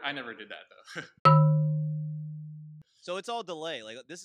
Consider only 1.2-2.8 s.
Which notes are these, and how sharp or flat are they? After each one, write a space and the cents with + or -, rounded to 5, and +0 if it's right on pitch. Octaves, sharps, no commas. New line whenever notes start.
D#3 -30 B5 +0 E6 +0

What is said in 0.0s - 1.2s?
I never did that though.